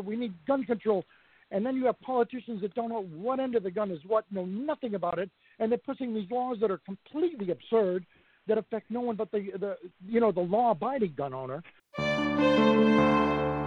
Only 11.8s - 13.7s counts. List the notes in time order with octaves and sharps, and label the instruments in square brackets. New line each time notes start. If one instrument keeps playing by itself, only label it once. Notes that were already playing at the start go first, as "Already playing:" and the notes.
[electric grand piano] D2 [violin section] D5
[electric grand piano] D4
[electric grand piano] D4 [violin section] C5
[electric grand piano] A3
[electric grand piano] A3 [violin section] C5
[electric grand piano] D2
A3
D4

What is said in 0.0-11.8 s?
We need gun control. And then you have politicians that don't know what end of the gun is what, know nothing about it, and they're pushing these laws that are completely absurd that affect no one but the the you know the law-abiding gun owner.